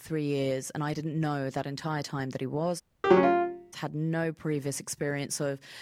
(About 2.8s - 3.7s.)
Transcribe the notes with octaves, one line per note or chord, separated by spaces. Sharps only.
G4
F#3
C#4
F4